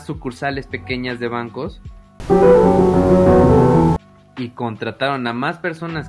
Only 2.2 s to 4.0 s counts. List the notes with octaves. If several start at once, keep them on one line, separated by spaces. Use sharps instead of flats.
F#3 G4
B4
F#3
A4
F#2 G4
F#3 F#4
F#2
F#3
E2 F#4
C3
A4
E2
E3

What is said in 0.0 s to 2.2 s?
sucursales pequeñas de bancos